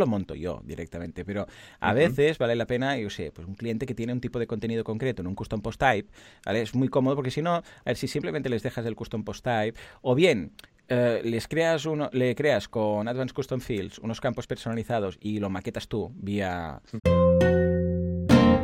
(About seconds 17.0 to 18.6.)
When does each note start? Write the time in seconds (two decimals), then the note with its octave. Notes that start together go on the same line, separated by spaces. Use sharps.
17.06 F2 C5
17.41 F#4
18.29 E1 F2 G3 A#3 C4 D4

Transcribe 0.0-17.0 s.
lo monto yo directamente, pero a veces vale la pena, yo sé, pues un cliente que tiene un tipo de contenido concreto en un custom post type, ¿vale? es muy cómodo porque si no, a ver si simplemente les dejas el custom post type o bien eh, les creas uno, le creas con Advanced Custom Fields unos campos personalizados y lo maquetas tú vía,